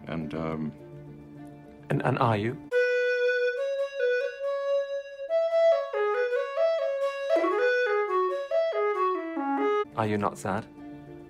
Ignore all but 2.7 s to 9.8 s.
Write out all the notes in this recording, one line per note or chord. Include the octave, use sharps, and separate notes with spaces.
B4
C#5
C#5
B4
C#5
C#5
E5
E5
C#5
G#4
B4
B4
C#5
E5
C#5
C#5
E5
E4
F#4
G#4
B4
G#4
F#4
C#5
E5
G#4
F#4
E4
C#4
G#4